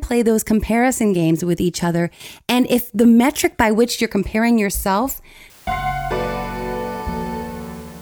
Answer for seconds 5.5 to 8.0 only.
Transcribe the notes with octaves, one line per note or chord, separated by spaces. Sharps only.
F#1 F5 F#5 C6 C7
F#2 A#2 F#4 A4 B4 D5
D#2 F3 A#3